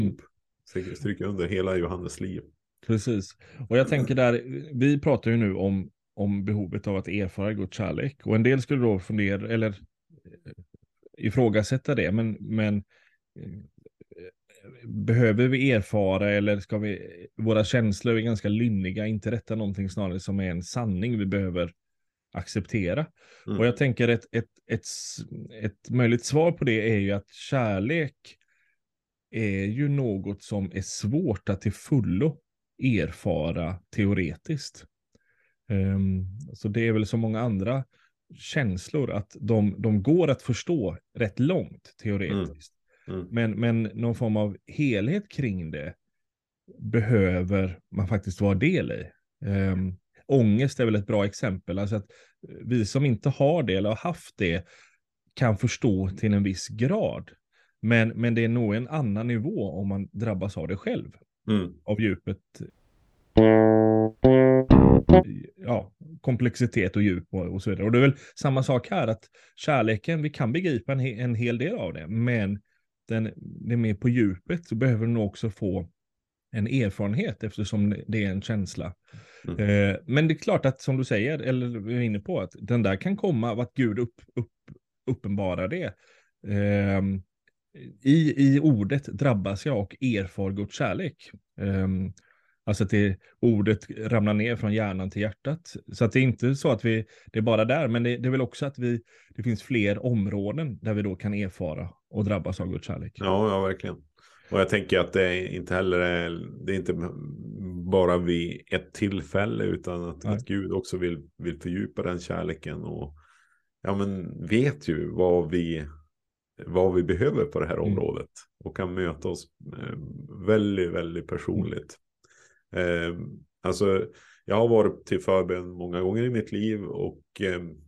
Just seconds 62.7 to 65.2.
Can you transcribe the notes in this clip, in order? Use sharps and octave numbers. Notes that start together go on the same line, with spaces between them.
A2
C3
D1 C2
E2 F#3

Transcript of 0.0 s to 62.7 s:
Mm. Stryker, under hela Johannes liv. Precis. Och jag tänker där, vi pratar ju nu om, om behovet av att erfara Guds kärlek. Och en del skulle då fundera, eller eh, ifrågasätta det, men, men eh, behöver vi erfara eller ska vi, våra känslor är ganska lynniga, inte detta någonting snarare som är en sanning vi behöver acceptera. Mm. Och jag tänker ett, ett, ett, ett möjligt svar på det är ju att kärlek är ju något som är svårt att till fullo erfara teoretiskt. Um, så det är väl som många andra känslor att de, de går att förstå rätt långt teoretiskt. Mm. Men, men någon form av helhet kring det behöver man faktiskt vara del i. Um, ångest är väl ett bra exempel. Alltså att vi som inte har det eller har haft det kan förstå till en viss grad. Men, men det är nog en annan nivå om man drabbas av det själv. Mm. Av djupet,